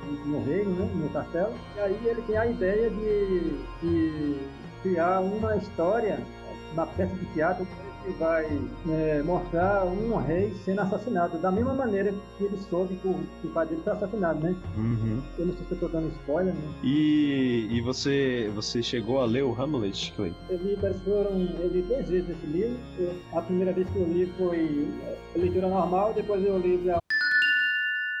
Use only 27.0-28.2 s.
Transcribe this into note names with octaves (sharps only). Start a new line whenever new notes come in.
A6
F#6
A6
F7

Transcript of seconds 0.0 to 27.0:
no reino, né, no castelo. E aí ele tem a ideia de, de criar uma história, uma peça de teatro que vai é, mostrar um rei sendo assassinado, da mesma maneira que ele soube que o, que o pai dele foi assassinado, né? Uhum. Eu não sei se eu tô dando spoiler, né? E, e você, você chegou a ler o Hamlet, Clay? Eu li, foram, eu li duas vezes esse livro. Eu- a primeira vez que eu li foi é, leitura normal, depois eu li para